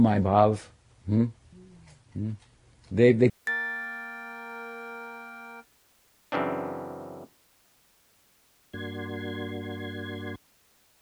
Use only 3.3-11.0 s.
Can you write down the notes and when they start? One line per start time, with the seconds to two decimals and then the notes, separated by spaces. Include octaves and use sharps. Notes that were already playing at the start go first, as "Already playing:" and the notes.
3.47 A#3 A#4 G5 A6
6.32 F#2 C#3 E3 C4 D4
8.73 G2 A#3 D4 F#4 C6 G#6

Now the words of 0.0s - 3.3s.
my bhav. Hmm? Hmm? They, they